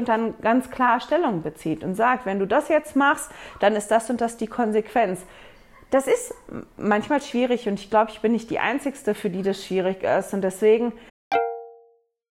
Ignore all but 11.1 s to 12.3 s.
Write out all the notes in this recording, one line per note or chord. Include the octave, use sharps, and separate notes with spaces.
A#4 F5 G5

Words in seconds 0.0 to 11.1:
und dann ganz klar Stellung bezieht und sagt, wenn du das jetzt machst, dann ist das und das die Konsequenz. Das ist manchmal schwierig und ich glaube, ich bin nicht die Einzige, für die das schwierig ist. Und deswegen